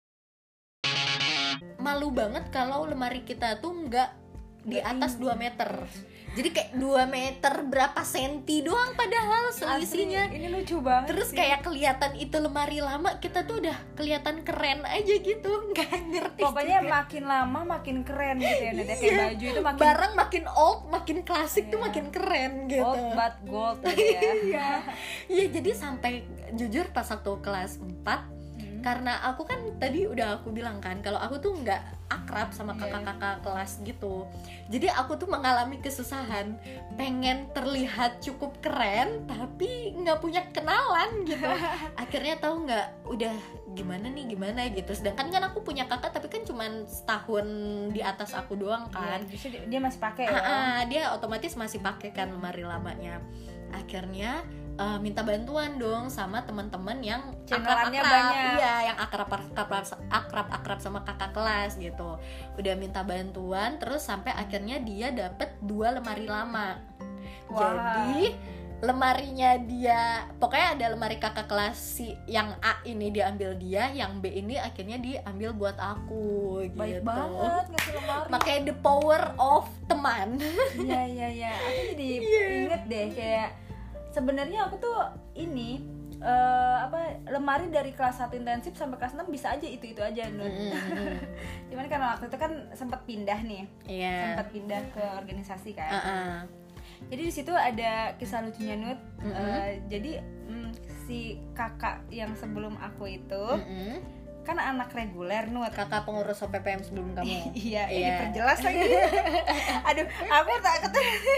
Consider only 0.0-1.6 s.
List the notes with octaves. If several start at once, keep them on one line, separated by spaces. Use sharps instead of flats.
C#3
C#3
C#3
C#3
D#3
C#3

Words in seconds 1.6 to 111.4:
malu banget kalau lemari kita tuh enggak di Nggak atas 2 meter. Jadi kayak 2 meter berapa senti doang padahal selisihnya. Asli, ini lucu banget Terus sih. kayak kelihatan itu lemari lama kita tuh udah kelihatan keren aja gitu nggak ngerti pokoknya juga. makin lama makin keren gitu ya ya. kayak Iya. baju itu makin barang makin old makin klasik tuh Iya. makin keren gitu old but gold gitu ya iya iya jadi sampai jujur pas waktu kelas 4 Hmm. Karena aku kan tadi udah aku bilang kan kalau aku tuh nggak akrab sama Iya. kakak-kakak kelas gitu. Jadi aku tuh mengalami kesusahan. Pengen terlihat cukup keren tapi nggak punya kenalan gitu. Akhirnya tahu nggak udah gimana nih gimana? gitu. Sedangkan kan aku punya kakak tapi kan cuman setahun di atas aku doang kan kan. justru dia- masih pakai ya? Ah, ah, dia otomatis masih pakai kan lemari lamanya. Akhirnya eh, minta bantuan dong sama teman-teman yang akrab-akrab. banyak. iya yang akrab akrab akrab akrab sama kakak kelas gitu udah minta bantuan terus sampai akhirnya dia dapet dua lemari lama Wah. jadi lemarinya dia pokoknya ada lemari kakak kelas si yang A ini diambil dia yang B ini akhirnya diambil buat aku baik gitu banget ngasih lemari makanya the power of teman Iya iya iya. Aku jadi Iya. inget deh kayak sebenarnya aku tuh ini eh, apa lemari dari kelas 1 intensif sampai kelas 6 bisa aja itu-itu aja Nut. Cuman karena waktu itu kan sempat pindah nih. Iya. Sempat pindah ke organisasi kan. Uh-uh. Jadi di situ ada kisah lucunya Nut. Mm-mm. Eh, jadi mm, si kakak yang sebelum aku itu Mm-mm. Kan anak reguler Nut. Kakak pengurus OPPM sebelum kamu. Iya, Iya. diperjelas lagi. Aduh, aku takut